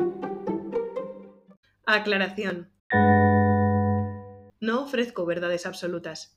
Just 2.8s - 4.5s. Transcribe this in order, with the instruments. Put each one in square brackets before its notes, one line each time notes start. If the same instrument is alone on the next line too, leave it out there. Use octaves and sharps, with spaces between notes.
[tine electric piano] G2 G#3 B4 F#5 A6 A#6